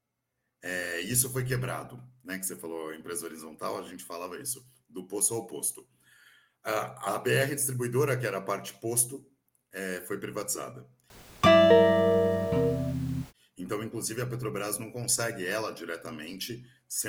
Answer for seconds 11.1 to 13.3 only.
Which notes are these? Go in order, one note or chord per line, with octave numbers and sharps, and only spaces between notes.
G2 F#3 G#3 E4 D5 D6
A#4
E2 C3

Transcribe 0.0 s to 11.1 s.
É, isso foi quebrado, né? Que você falou empresa horizontal, a gente falava isso, do poço ao posto. A, a BR distribuidora, que era a parte posto, é, foi privatizada.